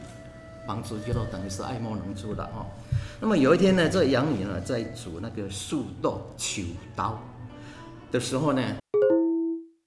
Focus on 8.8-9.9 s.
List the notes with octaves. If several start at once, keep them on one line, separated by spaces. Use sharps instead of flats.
G#4
C5
E4